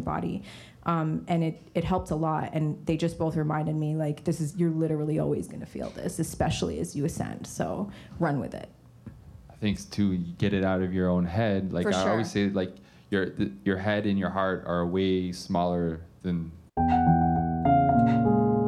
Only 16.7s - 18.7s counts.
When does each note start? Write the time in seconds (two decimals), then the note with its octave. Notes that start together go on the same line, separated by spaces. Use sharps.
16.77 E2 G5
16.92 F#5
17.06 E3 G5
17.21 F#5
17.36 E2 F#5
17.65 C#3 F5
17.89 F5
17.95 A#2
18.25 G#3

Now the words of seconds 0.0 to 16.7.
body. Um, and it, it helped a lot and they just both reminded me like this is you're literally always going to feel this especially as you ascend so run with it think to get it out of your own head. Like For I sure. always say, like your the, your head and your heart are way smaller than